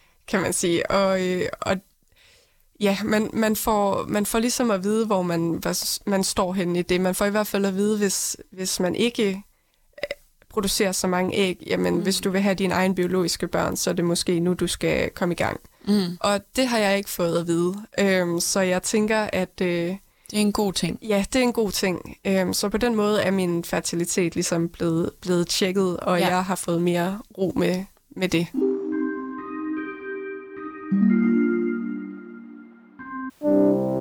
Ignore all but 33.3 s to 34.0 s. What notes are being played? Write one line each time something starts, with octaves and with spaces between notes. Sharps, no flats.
C2 C3 G3 D4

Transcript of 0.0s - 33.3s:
kan man sige. Og, øh, og ja, man, man, får, man får ligesom at vide, hvor man, man står henne i det. Man får i hvert fald at vide, hvis, hvis man ikke øh, producerer så mange æg, jamen mm. hvis du vil have dine egne biologiske børn, så er det måske nu, du skal komme i gang. Mm. Og det har jeg ikke fået at vide. Øhm, så jeg tænker, at... Øh, det er en god ting. Ja, det er en god ting. Øhm, så på den måde er min fertilitet ligesom blevet, blevet tjekket, og ja. jeg har fået mere ro med, med det.